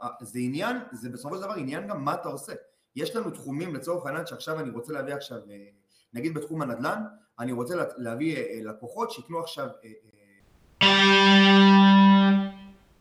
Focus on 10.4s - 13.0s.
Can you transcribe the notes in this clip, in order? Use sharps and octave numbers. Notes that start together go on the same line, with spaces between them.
G3 D5